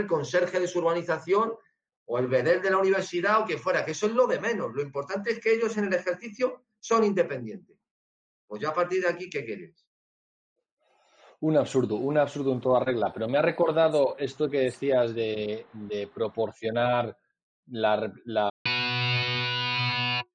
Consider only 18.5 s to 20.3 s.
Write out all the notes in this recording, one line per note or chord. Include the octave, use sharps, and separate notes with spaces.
F#4 B4